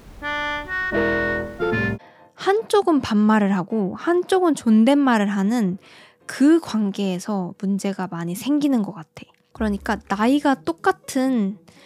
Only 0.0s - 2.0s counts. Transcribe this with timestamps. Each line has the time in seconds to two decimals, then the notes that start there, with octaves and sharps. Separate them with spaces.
0.23 D4
0.65 F#4
0.92 E1 E4 F#4 A#4
1.60 F3 A4 F5
1.72 C2 A2 F4